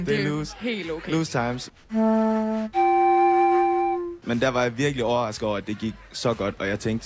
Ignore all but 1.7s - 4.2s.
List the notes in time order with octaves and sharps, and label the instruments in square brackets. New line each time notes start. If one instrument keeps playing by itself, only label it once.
[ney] A3
[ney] F4 [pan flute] G5